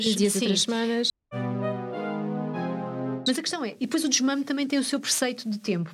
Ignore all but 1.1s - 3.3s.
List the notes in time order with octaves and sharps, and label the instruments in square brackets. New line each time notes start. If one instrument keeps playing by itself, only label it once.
[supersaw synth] B2 G3 B3 D5
D#5
D#3 G#3 B3 F5
C3 F3 G#3 C4 G#5